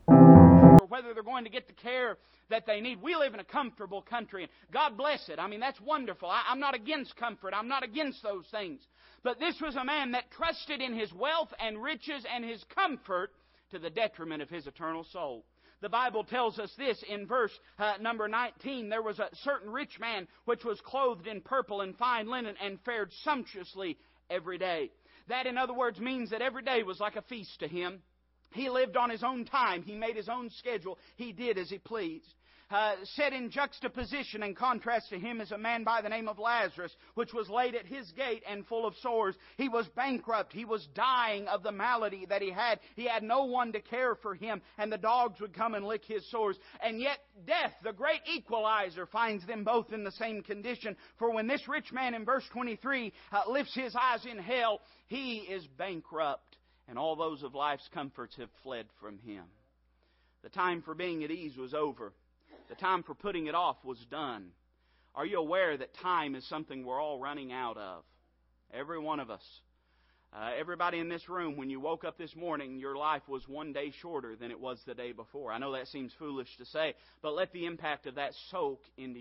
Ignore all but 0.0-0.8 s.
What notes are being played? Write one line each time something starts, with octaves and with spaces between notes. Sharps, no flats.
C3 E3
F2
C3 E3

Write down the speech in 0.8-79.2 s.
or whether they're going to get the care that they need. We live in a comfortable country, and God bless it. I mean, that's wonderful. I, I'm not against comfort. I'm not against those things. But this was a man that trusted in his wealth and riches and his comfort to the detriment of his eternal soul. The Bible tells us this in verse uh, number 19. There was a certain rich man which was clothed in purple and fine linen and fared sumptuously every day. That, in other words, means that every day was like a feast to him. He lived on his own time. He made his own schedule. He did as he pleased uh, set in juxtaposition and contrast to him is a man by the name of Lazarus, which was laid at his gate and full of sores. He was bankrupt. He was dying of the malady that he had. He had no one to care for him, and the dogs would come and lick his sores. And yet death, the great equalizer, finds them both in the same condition. For when this rich man in verse 23 uh, lifts his eyes in hell, he is bankrupt, and all those of life's comforts have fled from him. The time for being at ease was over. The time for putting it off was done. Are you aware that time is something we're all running out of? Every one of us. Uh, everybody in this room, when you woke up this morning, your life was one day shorter than it was the day before. I know that seems foolish to say, but let the impact of that soak into